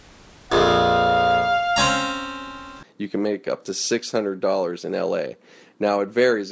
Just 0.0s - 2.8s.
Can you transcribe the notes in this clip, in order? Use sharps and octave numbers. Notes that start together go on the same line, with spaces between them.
A#1 F2 F5
C4 C#4 A#5